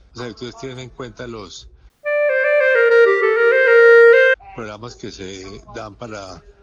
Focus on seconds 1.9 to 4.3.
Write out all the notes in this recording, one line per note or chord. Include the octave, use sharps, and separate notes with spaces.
D5
C5
D5
C5
A#4
A#4
G4
A4
A#4
C5
A#4
C5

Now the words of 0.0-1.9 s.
O sea, ustedes tienen en cuenta los